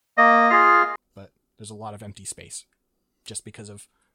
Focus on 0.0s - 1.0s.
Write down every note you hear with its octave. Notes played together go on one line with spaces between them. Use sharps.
A#3 D#5
F4 G#4 F5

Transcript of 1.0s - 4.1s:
But there's a lot of empty space just because of